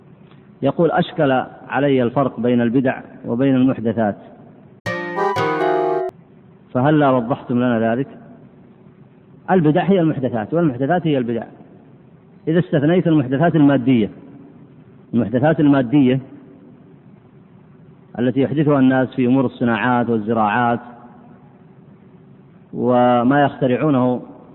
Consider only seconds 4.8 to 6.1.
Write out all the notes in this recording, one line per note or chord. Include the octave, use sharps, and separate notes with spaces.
F3 D4 A#6
G#3 G4 B5
D#3 F3 G4 F#5 F#6
F#4 E5 F5 G#5